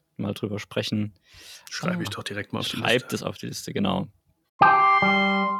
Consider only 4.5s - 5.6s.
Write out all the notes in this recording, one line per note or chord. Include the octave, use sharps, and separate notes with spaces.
G4 C6
G3